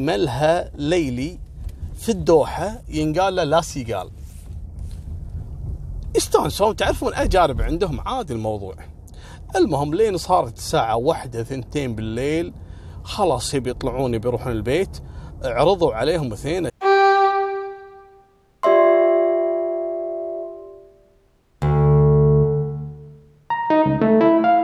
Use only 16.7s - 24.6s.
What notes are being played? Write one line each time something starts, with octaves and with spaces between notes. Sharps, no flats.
G4
F4 G4 D5 E5 C6
D2
A#5
D#4
C#2
A3
E4
F5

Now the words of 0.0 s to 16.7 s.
ملهى ليلي في الدوحة ينقال له لا سيقال. يستانسون تعرفون؟ أجارب عندهم عادي الموضوع. المهم لين صارت الساعة واحدة ثنتين بالليل خلاص يبي يطلعون بيروحون البيت عرضوا عليهم اثنين